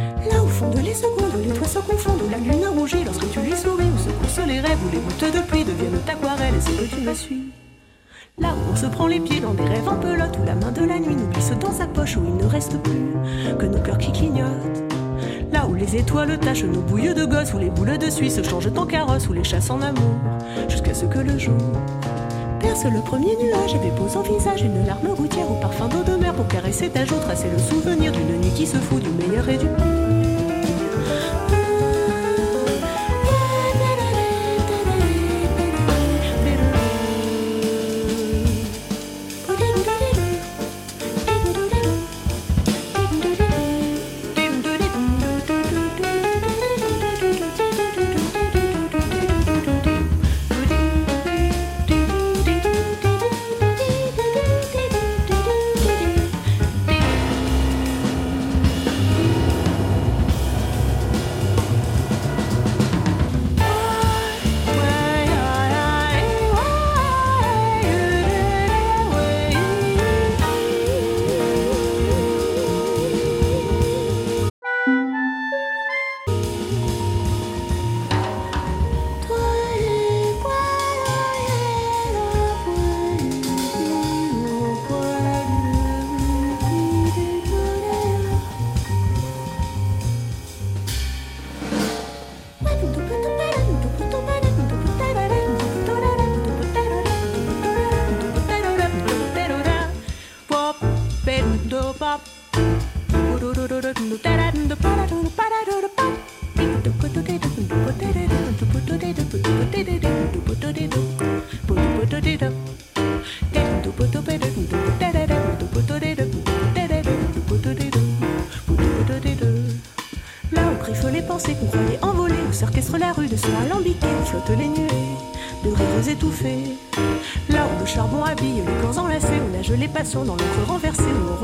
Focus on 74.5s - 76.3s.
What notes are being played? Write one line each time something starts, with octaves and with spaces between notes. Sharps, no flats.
B4 G5
C4
A5
C#5
C6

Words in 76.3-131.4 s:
Là où griffent les pensées qu'on croyait envolées, où s'orchestre la rue de ce alambiqué, où flottent les nuées de rires étouffés. Le charbon habille les corps enlacés, où nagent les passions dans l'encre renversée, où on